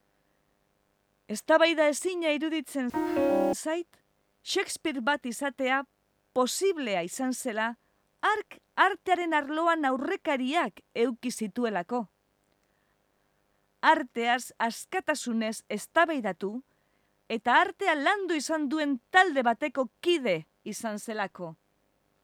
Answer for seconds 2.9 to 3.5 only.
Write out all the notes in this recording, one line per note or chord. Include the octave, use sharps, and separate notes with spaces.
D#4 F4
C#4
G3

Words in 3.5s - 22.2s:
zait, Shakespeare bat izatea posiblea izan zela, ark artearen arloan aurrekariak euki zituelako. Arteaz askatasunez eztabaidatu eta artea landu izan duen talde bateko kide izan zelako.